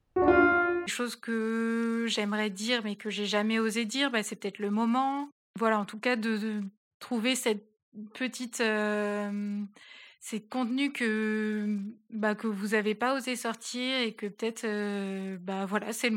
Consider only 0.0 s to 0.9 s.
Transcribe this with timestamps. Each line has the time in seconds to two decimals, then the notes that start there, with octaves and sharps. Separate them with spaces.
0.16 F#4
0.22 D4
0.28 F4